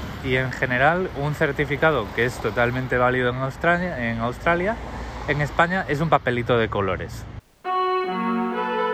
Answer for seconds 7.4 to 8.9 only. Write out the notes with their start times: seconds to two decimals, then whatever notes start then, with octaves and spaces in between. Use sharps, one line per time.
7.64 F#4
8.08 F#3 A#3
8.54 A4 B4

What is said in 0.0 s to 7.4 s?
y en general un certificado que es totalmente válido en Australia, en Australia, España es un papelito de colores